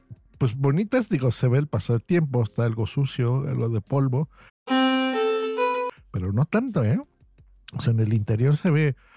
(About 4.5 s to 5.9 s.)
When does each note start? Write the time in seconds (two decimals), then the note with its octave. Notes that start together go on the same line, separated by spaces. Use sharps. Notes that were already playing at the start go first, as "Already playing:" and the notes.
4.68 C4
5.15 A4
5.57 B4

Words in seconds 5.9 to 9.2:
pero no tanto, ¿eh? O sea, en el interior se ve